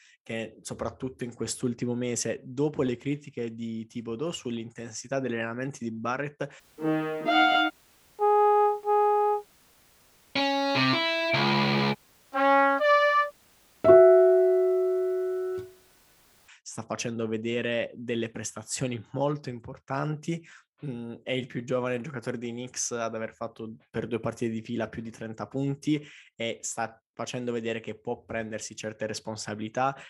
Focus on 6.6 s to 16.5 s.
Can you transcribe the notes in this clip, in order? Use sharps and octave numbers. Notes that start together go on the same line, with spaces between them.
D#3
D#4 F5 F#5
G#4
G#4
C#4
C3
E4
C#2
C#4
D5
F#4 E5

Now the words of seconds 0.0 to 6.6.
che soprattutto in quest'ultimo mese, dopo le critiche di Thibodeau sull'intensità degli allenamenti di Barrett,